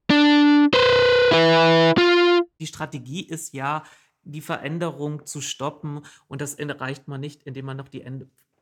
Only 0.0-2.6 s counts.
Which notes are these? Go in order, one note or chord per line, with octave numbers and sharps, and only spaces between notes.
D4
B4 C5
E4 B4
F4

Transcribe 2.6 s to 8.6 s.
Die Strategie ist ja, die Veränderung zu stoppen und das erreicht man nicht, indem man noch die Ende